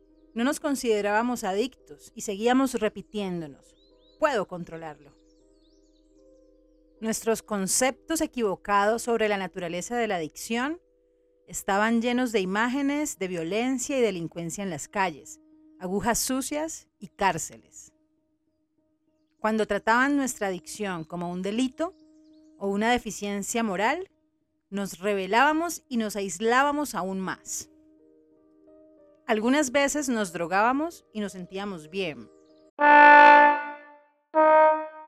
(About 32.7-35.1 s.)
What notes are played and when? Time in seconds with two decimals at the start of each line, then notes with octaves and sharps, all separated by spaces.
32.80 D4
34.35 D#4